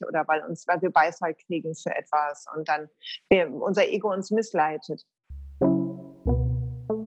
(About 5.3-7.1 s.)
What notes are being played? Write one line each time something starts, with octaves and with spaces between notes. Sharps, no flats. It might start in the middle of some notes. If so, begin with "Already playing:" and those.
Already playing: C#2
C#3 F#3 C#4 E4
C#2 B2 B3
A3